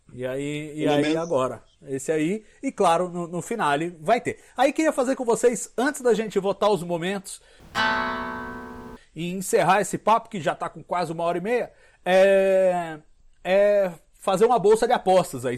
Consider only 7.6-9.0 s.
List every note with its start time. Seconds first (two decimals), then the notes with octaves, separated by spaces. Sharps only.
7.75 A#2 F#3 A3 B3 B4 A5